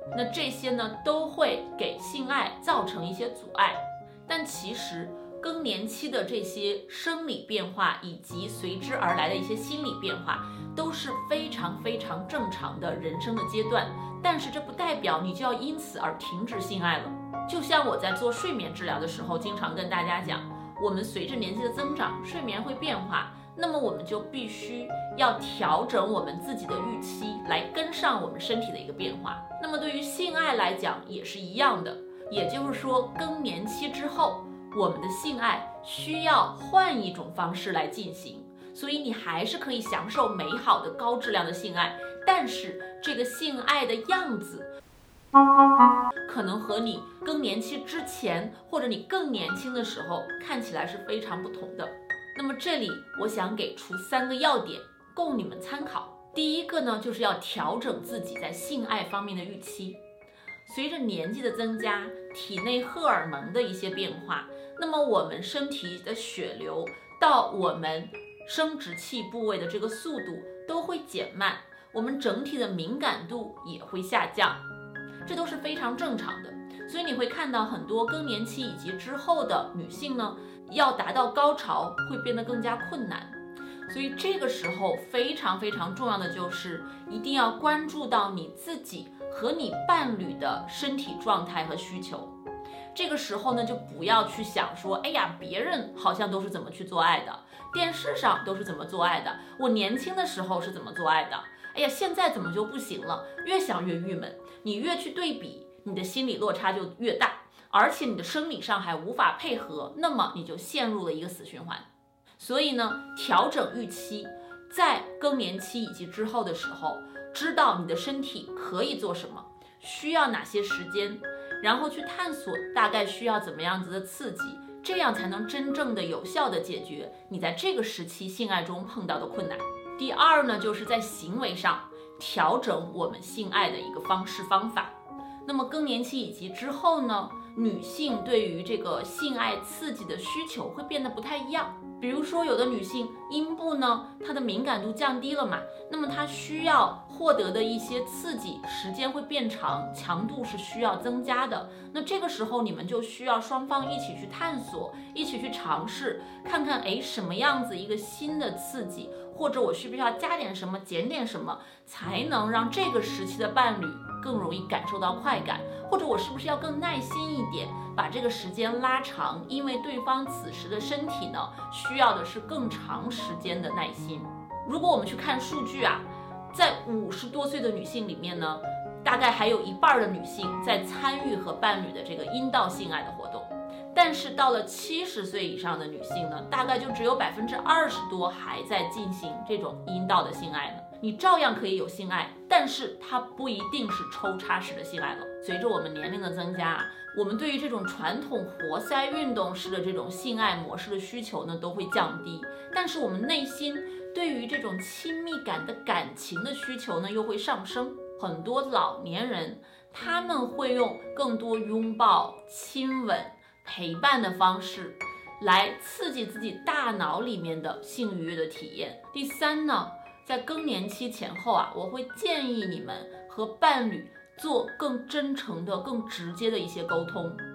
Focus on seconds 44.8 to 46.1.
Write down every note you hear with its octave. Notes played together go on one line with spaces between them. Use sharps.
C#4
C#4
B3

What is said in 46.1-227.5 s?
可能和你更年期之前或者你更年轻的时候看起来是非常不同的。那么这里我想给出三个要点供你们参考。第一个呢，就是要调整自己在性爱方面的预期。随着年纪的增加，体内荷尔蒙的一些变化，那么我们身体的血流到我们生殖器部位的这个速度都会减慢，我们整体的敏感度也会下降，这都是非常正常的。所以你会看到很多更年期以及之后的女性呢，要达到高潮会变得更加困难。所以这个时候非常非常重要的就是一定要关注到你自己。和你伴侣的身体状态和需求，这个时候呢，就不要去想说，哎呀，别人好像都是怎么去做爱的，电视上都是怎么做爱的，我年轻的时候是怎么做爱的，哎呀，现在怎么就不行了？越想越郁闷，你越去对比，你的心理落差就越大，而且你的生理上还无法配合，那么你就陷入了一个死循环。所以呢，调整预期，在更年期以及之后的时候。知道你的身体可以做什么，需要哪些时间，然后去探索大概需要怎么样子的刺激，这样才能真正的有效的解决你在这个时期性爱中碰到的困难。第二呢，就是在行为上调整我们性爱的一个方式方法。那么更年期以及之后呢，女性对于这个性爱刺激的需求会变得不太一样。比如说，有的女性阴部呢，它的敏感度降低了嘛，那么她需要获得的一些刺激时间会变长，强度是需要增加的。那这个时候，你们就需要双方一起去探索，一起去尝试，看看哎什么样子一个新的刺激，或者我需不需要加点什么，减点什么，才能让这个时期的伴侣更容易感受到快感。或者我是不是要更耐心一点，把这个时间拉长？因为对方此时的身体呢，需要的是更长时间的耐心。如果我们去看数据啊，在五十多岁的女性里面呢，大概还有一半的女性在参与和伴侣的这个阴道性爱的活动。但是到了七十岁以上的女性呢，大概就只有百分之二十多还在进行这种阴道的性爱呢。你照样可以有性爱，但是它不一定是抽插式的性爱了。随着我们年龄的增加，我们对于这种传统活塞运动式的这种性爱模式的需求呢，都会降低。但是我们内心对于这种亲密感的感情的需求呢，又会上升。很多老年人他们会用更多拥抱、亲吻、陪伴的方式。来刺激自己大脑里面的性愉悦的体验。第三呢，在更年期前后啊，我会建议你们和伴侣做更真诚的、更直接的一些沟通。